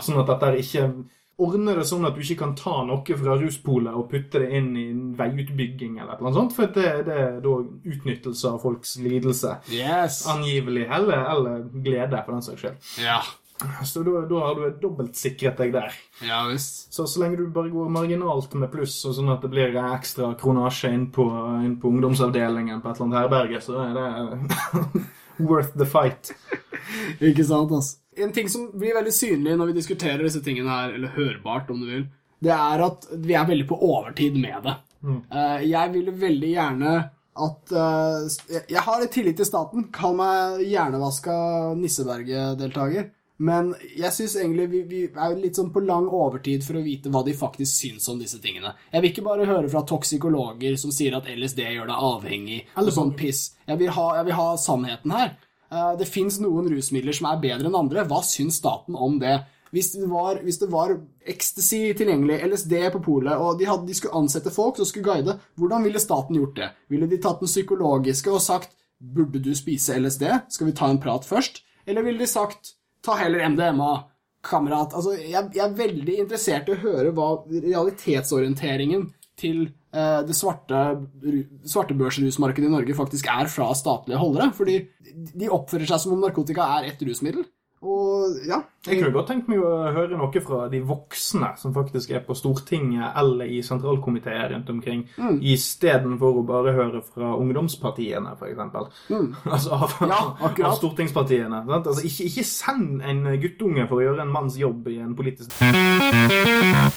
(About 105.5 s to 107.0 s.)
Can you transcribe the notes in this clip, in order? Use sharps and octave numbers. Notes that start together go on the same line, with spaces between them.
B2
F#3
C#4
A#2
G3
A#3
F#3
C#2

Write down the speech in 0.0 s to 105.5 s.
Sånn at dette ikke Ordne det sånn at du ikke kan ta noe fra ruspolet og putte det inn i en veiutbygging eller noe sånt, for det, det er da utnyttelse av folks lidelse. Yes. Angivelig, eller, eller glede, for den saks skyld. Ja. Så da, da har du dobbeltsikret deg der. Ja visst. Så så lenge du bare går marginalt med pluss, og sånn at det blir ekstra kronasje inn på, inn på ungdomsavdelingen på et eller annet herberge, så er det worth the fight. Ikke sant, altså. En ting som blir veldig synlig når vi diskuterer disse tingene her, eller hørbart, om du vil, det er at vi er veldig på overtid med det. Eh, jeg ville veldig gjerne at eh, Jeg har litt tillit til staten. Kall meg hjernevaska Nisseberget-deltaker. Men jeg syns egentlig vi, vi er litt sånn på lang overtid for å vite hva de faktisk syns om disse tingene. Jeg vil ikke bare høre fra toksikologer som sier at LSD gjør deg avhengig, eller sånn piss. Jeg vil ha, jeg vil ha sannheten her. Eh, Det fins noen rusmidler som er bedre enn andre. Hva syns staten om det? Hvis det var, hvis det var ecstasy tilgjengelig, LSD på polet, og de, hadde, de skulle ansette folk som skulle guide, hvordan ville staten gjort det? Ville de tatt den psykologiske og sagt burde du spise LSD? Skal vi ta en prat først? Eller ville de sagt ta heller MDMA, kamerat? Altså, jeg, jeg er veldig interessert i å høre hva realitetsorienteringen til det svarte, svarte børsrusmarkedet i Norge faktisk er fra statlige holdere. Fordi de oppfører seg som om narkotika er ett rusmiddel. Og ja. Jeg kunne godt tenkt meg å høre noe fra de voksne som faktisk er på Stortinget eller i sentralkomiteer rundt omkring, Mm. istedenfor å bare høre fra ungdomspartiene, f.eks. altså av, Mm. Ja, av stortingspartiene. Sant? Altså, ikke, ikke send en guttunge for å gjøre en manns jobb i en politisk